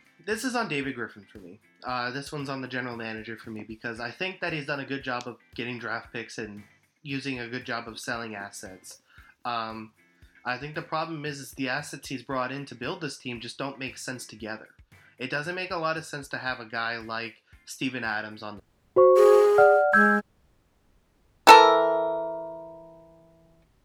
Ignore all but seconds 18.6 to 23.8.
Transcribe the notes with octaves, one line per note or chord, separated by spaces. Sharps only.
F#4 C5 C#6
G#4
D5 F#5 F6
G#3 E6 G6 G#6
E3 A4 A#4